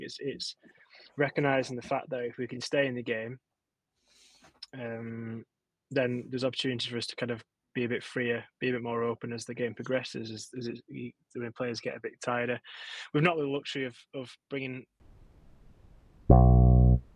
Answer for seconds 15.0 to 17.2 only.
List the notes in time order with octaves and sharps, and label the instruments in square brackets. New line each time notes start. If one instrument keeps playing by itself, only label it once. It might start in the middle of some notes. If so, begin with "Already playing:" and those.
[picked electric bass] B1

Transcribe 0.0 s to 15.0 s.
It's it's recognizing the fact that if we can stay in the game, um, then there's opportunities for us to kind of be a bit freer, be a bit more open as the game progresses, as, as it, when players get a bit tighter. We've not the luxury of of bringing